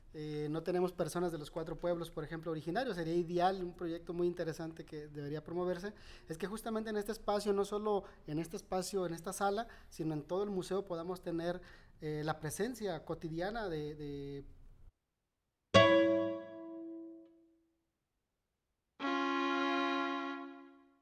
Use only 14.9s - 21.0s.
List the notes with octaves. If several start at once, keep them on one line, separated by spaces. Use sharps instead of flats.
E4 C#5
C#4 F4